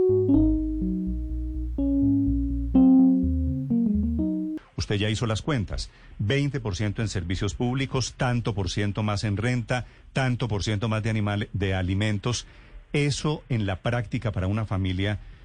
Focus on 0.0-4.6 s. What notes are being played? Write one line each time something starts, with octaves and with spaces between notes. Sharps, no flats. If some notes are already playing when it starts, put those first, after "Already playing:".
Already playing: F#4
G#2
C#4
G#1 D#4
G#1
F#3
A#1
A#1
A#1
A#1 C#4
G#2
A#1
A#1
F#3 C4
F#3
D#2
C#3
F#3 A#3
G#3
D#2
A#3
F#3 D#4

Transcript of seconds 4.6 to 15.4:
usted ya hizo las cuentas. 20% en servicios públicos, tanto por ciento más en renta, tanto por ciento más de, animales, de alimentos. Eso en la práctica para una familia